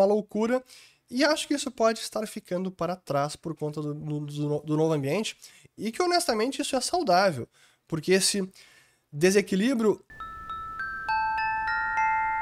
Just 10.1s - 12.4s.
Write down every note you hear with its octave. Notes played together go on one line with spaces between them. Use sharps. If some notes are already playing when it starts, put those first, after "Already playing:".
Already playing: A6
E6
E6
G6
A5 G6
A5 A6
F6 A#6
A5 C7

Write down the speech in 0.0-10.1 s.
loucura e acho que isso pode estar ficando para trás por conta do, do, do novo ambiente e que honestamente isso é saudável, porque esse desequilíbrio